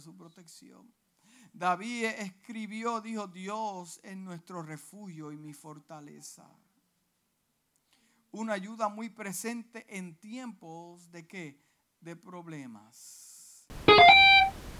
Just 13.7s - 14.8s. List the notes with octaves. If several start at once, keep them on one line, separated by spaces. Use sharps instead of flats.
G#4
F5
G5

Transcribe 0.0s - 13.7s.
su protección. David escribió, dijo, Dios es nuestro refugio y mi fortaleza. Una ayuda muy presente en tiempos de qué? De problemas